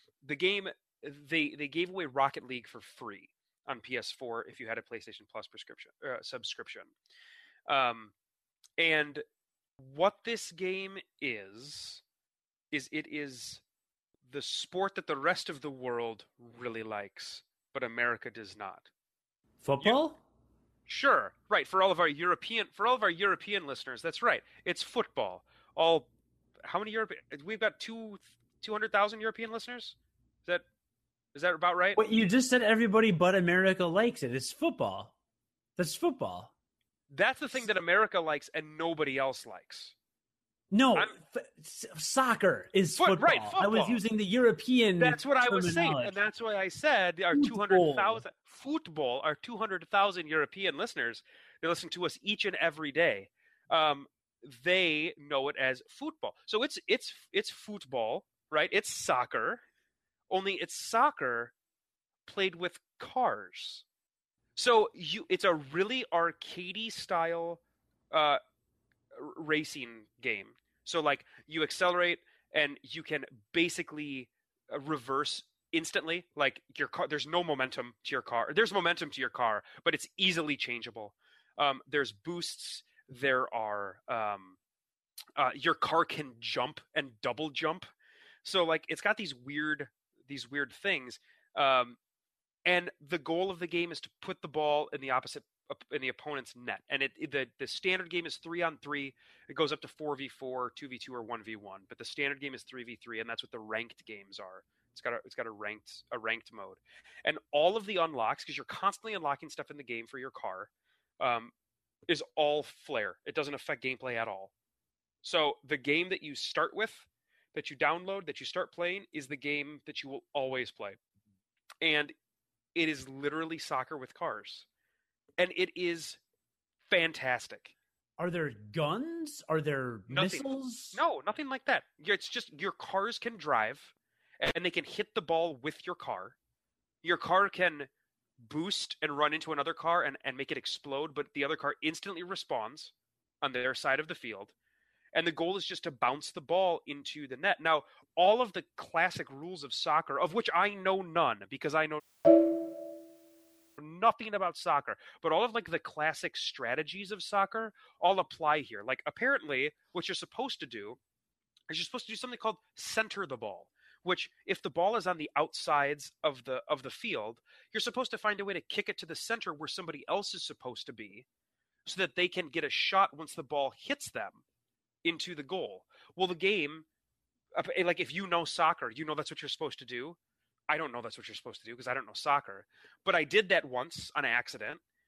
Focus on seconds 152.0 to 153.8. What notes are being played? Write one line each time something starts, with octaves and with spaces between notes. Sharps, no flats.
E4 C#5 D5 E5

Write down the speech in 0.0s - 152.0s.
the game they they gave away Rocket League for free on PS4 if you had a PlayStation Plus prescription uh, subscription. Um, and what this game is is it is the sport that the rest of the world really likes, but America does not. Football? You, sure, right. For all of our European for all of our European listeners, that's right. It's football. All how many European? We've got two two hundred thousand European listeners. Is that is that about right? What you just said, everybody but America likes it. It's football. That's football. That's the thing that America likes and nobody else likes. No, f- soccer is Foot, football. Right, football. I was using the European. That's what I was saying, and that's why I said our two hundred thousand football, our two hundred thousand European listeners. They listen to us each and every day. Um, they know it as football. So it's it's it's football, right? It's soccer. Only it's soccer played with cars. So you it's a really arcadey style uh, racing game. So like you accelerate and you can basically uh, reverse instantly like your car there's no momentum to your car there's momentum to your car but it's easily changeable um, there's boosts there are um, uh, your car can jump and double jump. So like it's got these weird these weird things. Um, and the goal of the game is to put the ball in the opposite in the opponent's net. And it, it, the the standard game is three on three. It goes up to four v four, two v two, or one v one. But the standard game is three v three, and that's what the ranked games are. It's got a it's got a ranked a ranked mode, and all of the unlocks because you're constantly unlocking stuff in the game for your car. Um, is all flair. It doesn't affect gameplay at all. So the game that you start with, that you download, that you start playing, is the game that you will always play. And it is literally soccer with cars. And it is fantastic. Are there guns? Are there nothing. missiles? No, nothing like that. It's just your cars can drive and they can hit the ball with your car. Your car can boost and run into another car and, and make it explode, but the other car instantly responds on their side of the field. And the goal is just to bounce the ball into the net. Now, all of the classic rules of soccer, of which I know none because I know